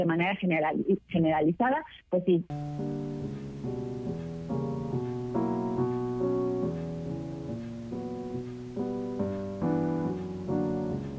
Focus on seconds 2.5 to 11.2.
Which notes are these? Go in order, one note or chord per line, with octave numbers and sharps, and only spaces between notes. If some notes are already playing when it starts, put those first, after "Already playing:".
Already playing: D3
G3 A#3 D4
C#2
B2 G3
E2
C#3 G3 A#3 C#4
B2
F#3 A#3 E4
B2
F#3 C#4
E2
C#3 E3
A#2
F#3 B3 F#4
B2
G3 B3
G2
E3 B3 D4
F#2
D3 F#3 A#3 D4
C#2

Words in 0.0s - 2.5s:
manera general generalizada, pues sí